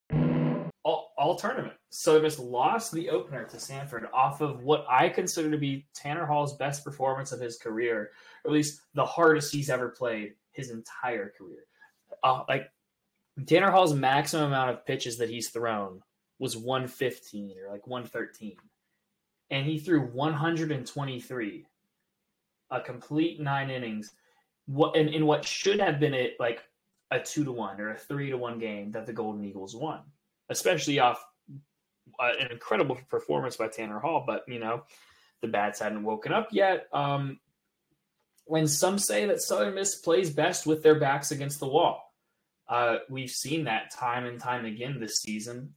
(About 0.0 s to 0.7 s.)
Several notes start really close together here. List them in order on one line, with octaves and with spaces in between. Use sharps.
D#3 B3 F3